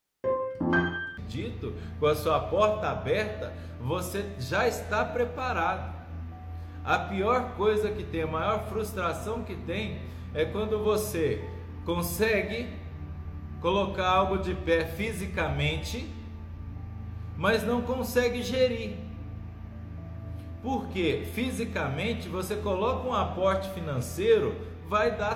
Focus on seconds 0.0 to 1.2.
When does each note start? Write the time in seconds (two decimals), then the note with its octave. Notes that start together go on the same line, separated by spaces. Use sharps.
0.24 C5
0.60 F2
0.73 G6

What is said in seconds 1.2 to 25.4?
dito, com a sua porta aberta, você já está preparado. A pior coisa que tem, a maior frustração que tem é quando você consegue colocar algo de pé fisicamente mas não consegue gerir. Porque fisicamente você coloca um aporte financeiro, vai dar